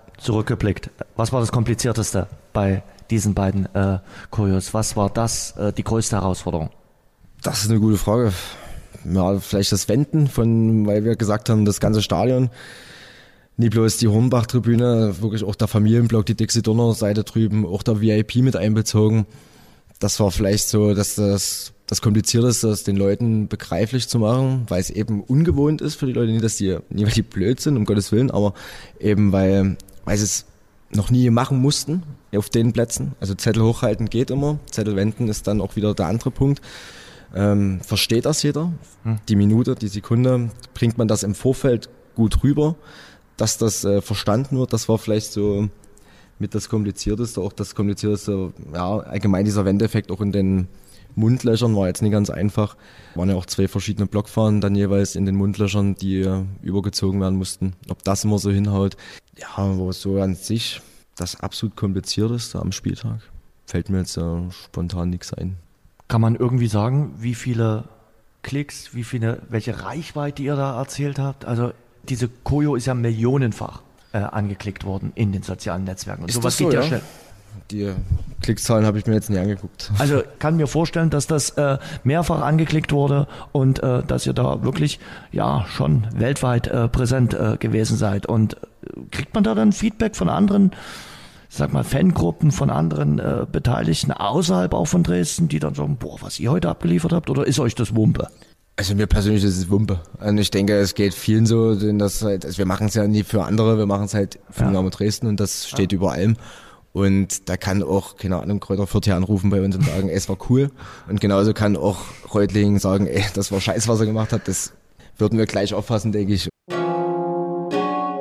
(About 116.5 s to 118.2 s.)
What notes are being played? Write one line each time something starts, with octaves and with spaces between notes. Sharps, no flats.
E3 F3 C#4 E5
F#3 C#4 D4 G#4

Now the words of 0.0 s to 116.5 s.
zurückgeblickt. Was war das Komplizierteste bei diesen beiden äh, Choreos? Was war das äh, die größte Herausforderung? Das ist eine gute Frage. Ja, vielleicht das Wenden von, weil wir gesagt haben, das ganze Stadion. Nie bloß die Hornbach-Tribüne, wirklich auch der Familienblock, die Dixie-Donner-Seite drüben, auch der VIP mit einbezogen. Das war vielleicht so, dass das, das Komplizierteste, das den Leuten begreiflich zu machen, weil es eben ungewohnt ist für die Leute. Nicht, dass die, nicht weil die blöd sind, um Gottes Willen, aber eben weil, weil sie es noch nie machen mussten auf den Plätzen. Also Zettel hochhalten geht immer, Zettel wenden ist dann auch wieder der andere Punkt. Ähm, versteht das jeder? Die Minute, die Sekunde, bringt man das im Vorfeld gut rüber, dass das äh, verstanden wird. Das war vielleicht so mit das Komplizierteste, auch das Komplizierteste, ja, allgemein dieser Wendeffekt auch in den Mundlöchern war jetzt nicht ganz einfach. Waren ja auch zwei verschiedene Blockfahnen dann jeweils in den Mundlöchern, die übergezogen werden mussten. Ob das immer so hinhaut, ja, aber so an sich das absolut komplizierteste am Spieltag. Fällt mir jetzt äh, spontan nichts ein. Kann man irgendwie sagen, wie viele Klicks, wie viele, welche Reichweite ihr da erzählt habt? Also diese Koyo ist ja millionenfach äh, angeklickt worden in den sozialen Netzwerken. Und Ist sowas das so, geht ja, ja? schnell. Die Klickzahlen habe ich mir jetzt nie angeguckt. Also kann mir vorstellen, dass das äh, mehrfach angeklickt wurde und äh, dass ihr da wirklich ja schon weltweit äh, präsent äh, gewesen seid. Und äh, kriegt man da dann Feedback von anderen, sag mal Fangruppen, von anderen äh, Beteiligten außerhalb auch von Dresden, die dann sagen, boah, was ihr heute abgeliefert habt, oder ist euch das Wumpe? Also mir persönlich ist es Wumpe. Und ich denke, es geht vielen so, denn das halt, also wir machen es ja nie für andere, wir machen es halt für Ja. Dynamo Dresden und das steht über allem. Und da kann auch, keine Ahnung, Kräuter Fürth hier anrufen bei uns und sagen, ey, es war cool. Und genauso kann auch Reutling sagen, ey, das war scheiß, was er gemacht hat. Das würden wir gleich auffassen, denke ich.